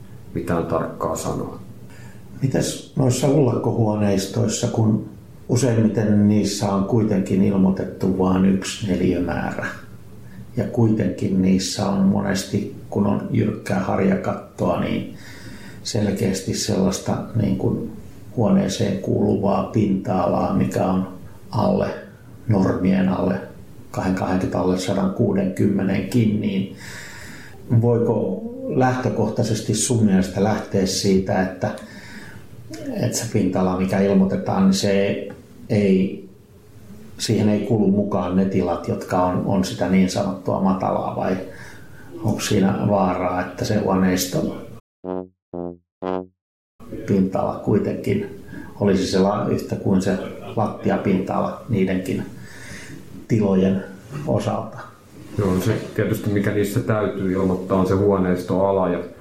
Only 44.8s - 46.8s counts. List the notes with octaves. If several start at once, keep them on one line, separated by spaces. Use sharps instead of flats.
F#2
F2
F#2